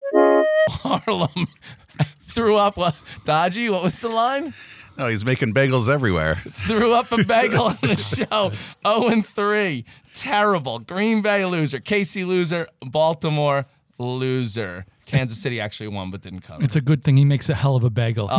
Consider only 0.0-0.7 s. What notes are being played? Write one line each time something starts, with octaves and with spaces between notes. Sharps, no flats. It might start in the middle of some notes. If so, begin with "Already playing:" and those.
C#5
C#4 F4 G#4 D#5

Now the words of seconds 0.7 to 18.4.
Harlem, threw up what? Dodgy. What was the line? No, he's making bagels everywhere. threw up a bagel on the show. 0 and 3. Terrible. Green Bay loser. Casey loser. Baltimore loser. Kansas City actually won, but didn't cover. It's a good thing he makes a hell of a bagel. Oh,